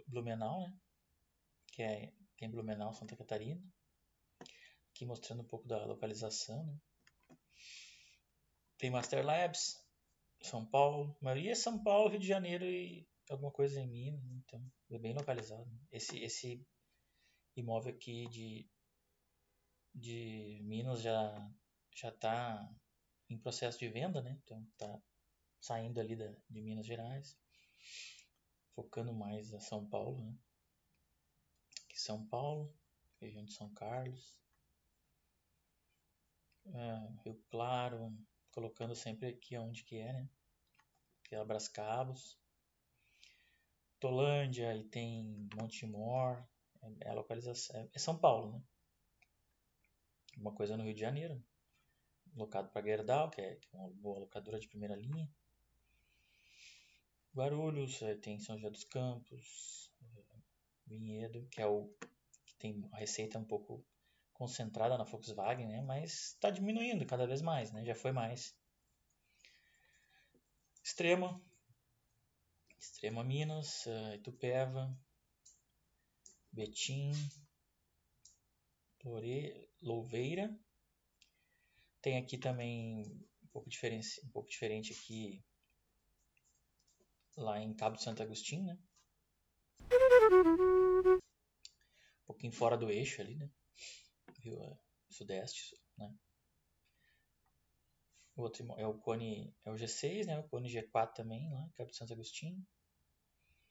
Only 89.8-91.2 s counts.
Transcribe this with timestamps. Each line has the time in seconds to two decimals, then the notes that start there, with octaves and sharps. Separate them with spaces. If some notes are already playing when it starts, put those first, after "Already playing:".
89.91 B4
89.99 C5
90.09 B4
90.20 A4
90.30 F#4
90.44 E4
90.57 F#4
91.04 F#4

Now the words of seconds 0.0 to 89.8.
Blumenau, né? Que é tem Blumenau, Santa Catarina. Aqui mostrando um pouco da localização, né? Tem Master Labs, São Paulo, a maioria é São Paulo, Rio de Janeiro e alguma coisa em Minas, então é bem localizado. Esse, esse imóvel aqui de, de Minas já já está em processo de venda, né? Então está saindo ali da, de Minas Gerais, focando mais a São Paulo, né? Aqui São Paulo, região de São Carlos, é, Rio Claro, colocando sempre aqui onde que é, né? Que é Cabos, Tolândia e tem Montemor, é, é localização, é, São Paulo, né? Uma coisa no Rio de Janeiro, locado para Gerdau, que é, que é uma boa locadora de primeira linha. Guarulhos, tem São José dos Campos, é, Vinhedo, que é o que tem a receita um pouco concentrada na Volkswagen, né? Mas está diminuindo cada vez mais, né? Já foi mais. Extrema, Extrema Minas, uh, Itupeva, Betim, Lore, Louveira. Tem aqui também um pouco diferente, um pouco diferente aqui lá em Cabo Santo Agostinho, né?